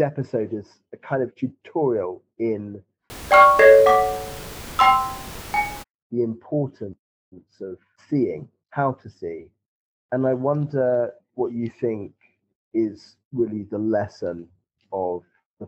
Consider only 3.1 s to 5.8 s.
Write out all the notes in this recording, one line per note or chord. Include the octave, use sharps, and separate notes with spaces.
D5 G5 C#6 F6
A4 C#5 D#5 G#6 A#6 C7
F#5 D6
G5 C6 E6
G#5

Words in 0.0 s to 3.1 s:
episode is a kind of tutorial in